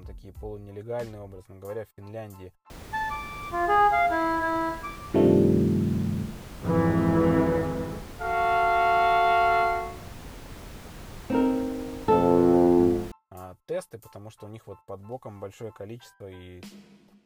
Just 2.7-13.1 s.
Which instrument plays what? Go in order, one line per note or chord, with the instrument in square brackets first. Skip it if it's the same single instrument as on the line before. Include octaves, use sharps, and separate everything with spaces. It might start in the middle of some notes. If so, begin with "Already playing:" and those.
[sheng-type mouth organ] A5
D6
F4
G#4
F5
E4
E4
D6
[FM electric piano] G2 C3 D#3 F3 G3 A3
[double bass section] G#1 F2 G#2 E3
[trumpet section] F#4 A4 F5
[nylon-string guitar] C4 D#4 A#4
[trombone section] F2 [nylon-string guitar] B2 A4
[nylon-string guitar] G#2